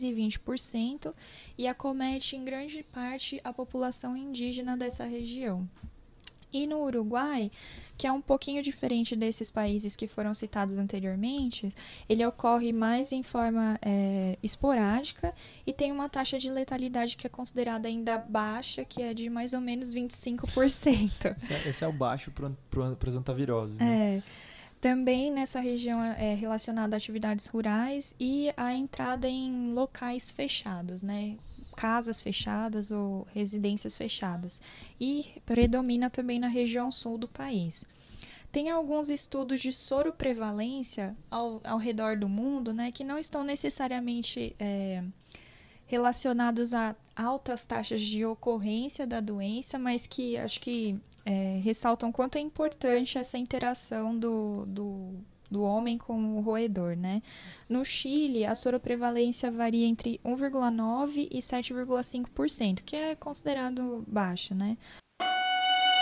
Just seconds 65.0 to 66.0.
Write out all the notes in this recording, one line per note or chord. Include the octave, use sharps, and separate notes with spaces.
F#5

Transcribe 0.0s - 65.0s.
e 20% e acomete em grande parte a população indígena dessa região. E no Uruguai, que é um pouquinho diferente desses países que foram citados anteriormente, ele ocorre mais em forma é, esporádica e tem uma taxa de letalidade que é considerada ainda baixa, que é de mais ou menos 25%. Esse é, esse é o baixo para as antaviroses, né? É. Também nessa região é relacionada a atividades rurais e a entrada em locais fechados, né? Casas fechadas ou residências fechadas e predomina também na região sul do país. Tem alguns estudos de soroprevalência ao, ao redor do mundo, né, que não estão necessariamente é, relacionados a altas taxas de ocorrência da doença, mas que acho que é, ressaltam quanto é importante essa interação do, do do homem com o roedor, né? No Chile, a soroprevalência varia entre 1,9% e 7,5%, que é considerado baixo, né?